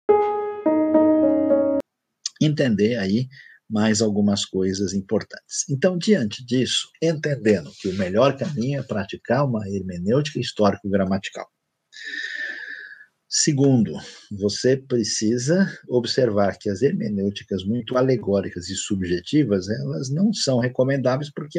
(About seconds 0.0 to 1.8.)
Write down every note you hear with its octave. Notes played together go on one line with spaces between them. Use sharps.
G#4
D#4
D#4
C#4
C#4